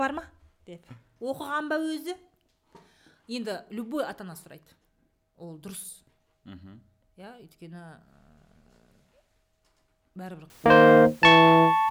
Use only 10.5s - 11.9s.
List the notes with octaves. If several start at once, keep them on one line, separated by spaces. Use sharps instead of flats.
D#3 A#3 C5
E3 A5 C#6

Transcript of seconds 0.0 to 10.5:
бар ма? Деп. Оқыған ба өзі? Енді любой ата ана сұрайды. Ол дұрыс. Мхм. Иә өйткені бәрібір